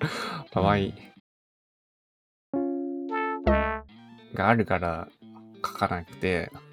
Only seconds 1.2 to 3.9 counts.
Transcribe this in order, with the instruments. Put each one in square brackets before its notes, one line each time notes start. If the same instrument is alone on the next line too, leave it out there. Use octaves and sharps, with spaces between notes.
[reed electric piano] C#4 F4
[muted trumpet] A4
[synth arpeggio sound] C#2 D#5 [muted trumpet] A3